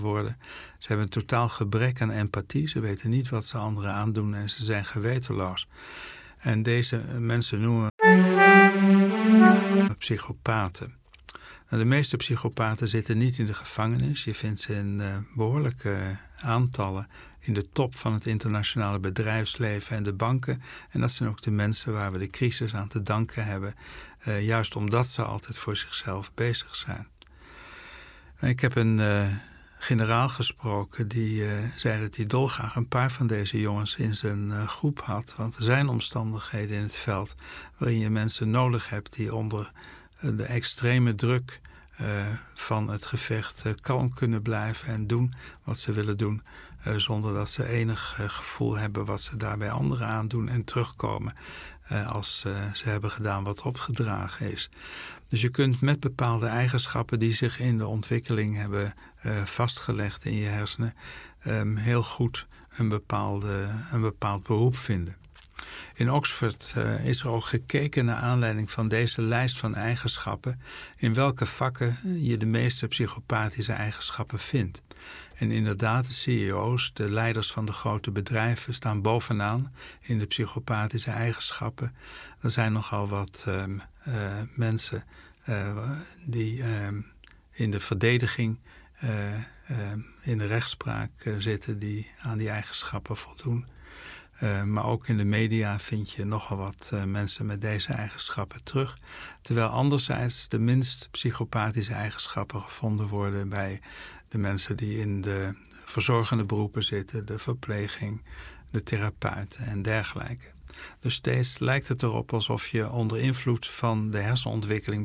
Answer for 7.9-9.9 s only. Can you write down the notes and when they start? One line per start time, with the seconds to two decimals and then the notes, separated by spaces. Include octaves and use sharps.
8.02 F#3 A4
8.36 G3 G4
9.06 A3
9.40 G3 F#4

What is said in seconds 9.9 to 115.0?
we psychopaten. Nou, de meeste psychopaten zitten niet in de gevangenis. Je vindt ze in uh, behoorlijke aantallen in de top van het internationale bedrijfsleven en de banken. En dat zijn ook de mensen waar we de crisis aan te danken hebben. Uh, juist omdat ze altijd voor zichzelf bezig zijn. Ik heb een generaal gesproken die zei dat hij dolgraag een paar van deze jongens in zijn groep had. Want er zijn omstandigheden in het veld waarin je mensen nodig hebt die onder de extreme druk uh, van het gevecht uh, kalm kunnen blijven en doen wat ze willen doen. Uh, zonder dat ze enig gevoel hebben wat ze daarbij anderen aandoen en terugkomen als ze hebben gedaan wat opgedragen is. Dus je kunt met bepaalde eigenschappen die zich in de ontwikkeling hebben vastgelegd in je hersenen um, heel goed een, bepaalde, een bepaald beroep vinden. In Oxford uh, is er ook gekeken naar aanleiding van deze lijst van eigenschappen in welke vakken je de meeste psychopathische eigenschappen vindt. En inderdaad, de CEO's, de leiders van de grote bedrijven, staan bovenaan in de psychopathische eigenschappen. Er zijn nogal wat uh, uh, mensen uh, die in de verdediging, in de rechtspraak zitten, die aan die eigenschappen voldoen. Uh, maar ook in de media vind je nogal wat uh, mensen met deze eigenschappen terug. Terwijl anderzijds de minst psychopathische eigenschappen gevonden worden bij de mensen die in de verzorgende beroepen zitten, de verpleging, de therapeuten en dergelijke. Dus steeds lijkt het erop alsof je onder invloed van de hersenontwikkeling